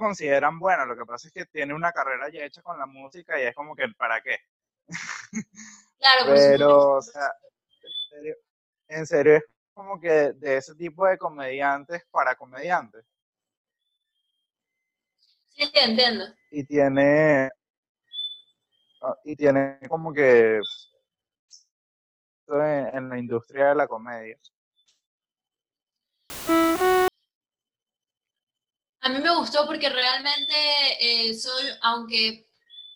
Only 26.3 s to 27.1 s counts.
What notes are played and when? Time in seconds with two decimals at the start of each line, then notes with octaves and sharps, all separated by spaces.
26.48 E4
26.78 F#4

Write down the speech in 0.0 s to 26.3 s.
consideran bueno, lo que pasa es que tiene una carrera ya hecha con la música y es como que, ¿para qué? Claro, Pero, o sea, en serio, en serio es como que de ese tipo de comediantes para comediantes. Sí, entiendo. Y tiene, ah, y tiene como que en, la industria de la comedia.